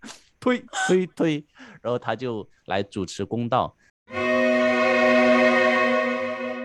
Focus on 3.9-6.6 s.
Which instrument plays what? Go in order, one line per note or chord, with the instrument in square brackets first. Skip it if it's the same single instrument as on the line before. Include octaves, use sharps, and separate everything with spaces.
[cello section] B3 F#4 C5 D#5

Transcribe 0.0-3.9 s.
推推推。”然后他就来主持公道。